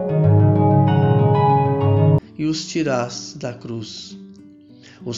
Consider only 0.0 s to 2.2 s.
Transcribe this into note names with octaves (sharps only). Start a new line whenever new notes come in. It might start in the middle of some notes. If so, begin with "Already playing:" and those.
Already playing: F#3 G#3 C#5
D#3
G#2
C#3
G#3
C#3
C#4 F#5 A#5
A#2
G#3
C#4 G#5 B5
C#4
C#3
G#2 A#5 C#6
D#3